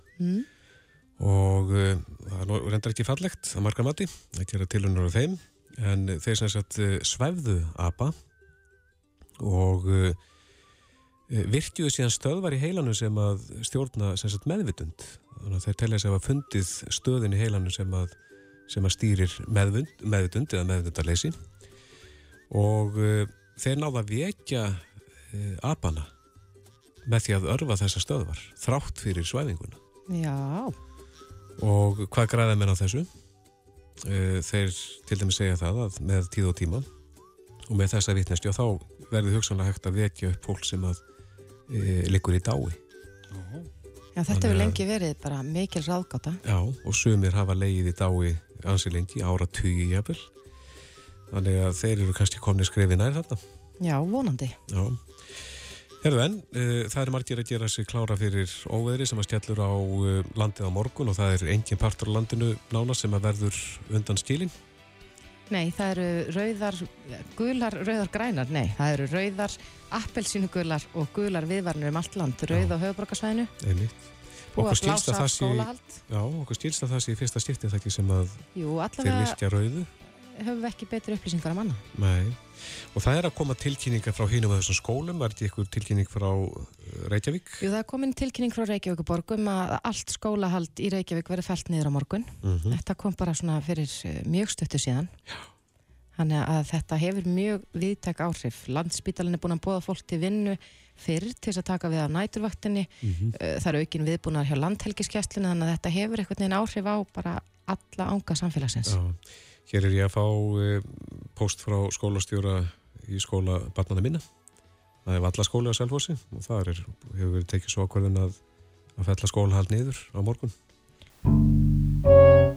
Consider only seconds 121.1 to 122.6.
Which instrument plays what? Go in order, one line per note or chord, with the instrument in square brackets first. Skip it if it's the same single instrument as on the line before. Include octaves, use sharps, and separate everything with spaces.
[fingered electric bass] G1 D3 A3
[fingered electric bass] F1 [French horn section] C3 C#4 C#5